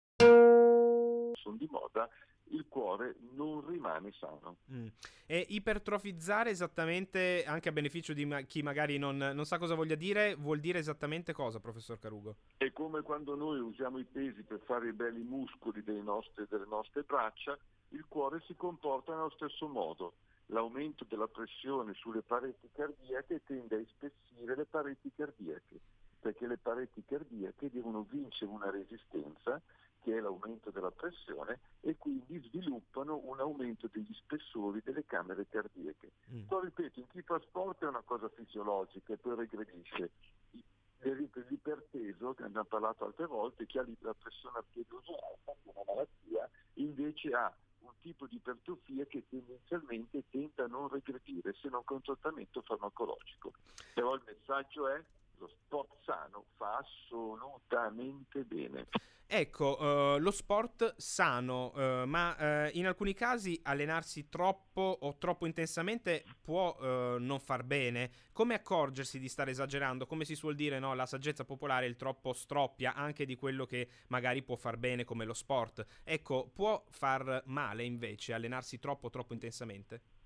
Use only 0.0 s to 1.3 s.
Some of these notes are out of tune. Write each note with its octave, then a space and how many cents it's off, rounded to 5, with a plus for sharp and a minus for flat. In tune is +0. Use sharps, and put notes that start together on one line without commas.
A#3 +25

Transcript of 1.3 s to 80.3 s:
sono di moda, il cuore non rimane sano. Mm. E ipertrofizzare esattamente, anche a beneficio di ma- chi magari non, non, sa cosa voglia dire, vuol dire esattamente cosa, professor Carugo? È come quando noi usiamo i pesi per fare i belli muscoli nostre, delle nostre braccia, il cuore si comporta nello stesso modo l'aumento della pressione sulle pareti cardiache tende a ispessire le pareti cardiache, perché le pareti cardiache devono vincere una resistenza, che è l'aumento della pressione, e quindi sviluppano un aumento degli spessori delle camere cardiache. Mm. Poi ripeto, in chi fa sport è una cosa fisiologica e poi regredisce. L'iperteso, che abbiamo parlato altre volte, chi ha la pressione arteriosa alta, che è una malattia, invece ha tipo di ipertrofia che tendenzialmente tenta a non regredire se non con trattamento farmacologico. Però il messaggio è lo sport sano fa assolutamente bene. Ecco, uh, lo sport sano, uh, ma uh, in alcuni casi allenarsi troppo o troppo intensamente può non far bene. Come accorgersi di stare esagerando? Come si suol dire, no? la saggezza popolare il troppo stroppia anche di quello che magari può far bene come lo sport. Ecco, può far male invece allenarsi troppo troppo intensamente?